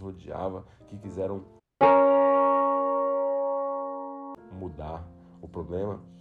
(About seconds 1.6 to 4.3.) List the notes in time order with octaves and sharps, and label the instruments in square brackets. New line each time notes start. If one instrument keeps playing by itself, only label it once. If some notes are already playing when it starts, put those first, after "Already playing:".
[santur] C#4 A#4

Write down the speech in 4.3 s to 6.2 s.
mudar. O problema